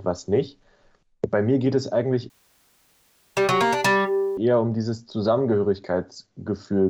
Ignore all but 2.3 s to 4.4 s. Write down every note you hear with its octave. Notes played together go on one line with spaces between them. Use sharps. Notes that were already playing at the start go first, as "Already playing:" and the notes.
G3
F#3
A#3
D4
G3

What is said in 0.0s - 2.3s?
was nicht. Bei mir geht es eigentlich